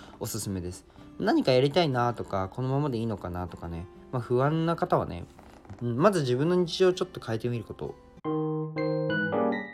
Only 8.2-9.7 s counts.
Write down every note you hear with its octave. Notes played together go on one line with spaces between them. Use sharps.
D#3 C6
D#3 C5 C7
G#2 E3 B4 F#6
G3 A#3 C#4 D4 G4 G#4
A#6 B6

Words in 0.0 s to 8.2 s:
おすすめです。何かやりたいなとかこのままでいいのかなとかね、まあ、不安な方はね、うん、まず自分の日常をちょっと変えてみること。